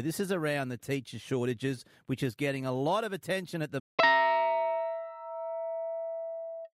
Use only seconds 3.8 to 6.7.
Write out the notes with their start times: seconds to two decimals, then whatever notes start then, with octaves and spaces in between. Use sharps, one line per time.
4.00 E5 A#5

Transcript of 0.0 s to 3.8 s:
This is around the teacher shortages, which is getting a lot of attention at the